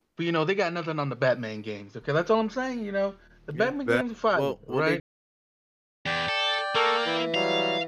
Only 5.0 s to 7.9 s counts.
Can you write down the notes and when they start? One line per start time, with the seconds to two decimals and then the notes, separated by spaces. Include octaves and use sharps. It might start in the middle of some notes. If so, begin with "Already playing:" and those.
6.06 E2 D5 G5
6.28 A4
6.75 A#3 A4 A#4 C#6
7.06 E3 E4
7.34 F#3 G3 F5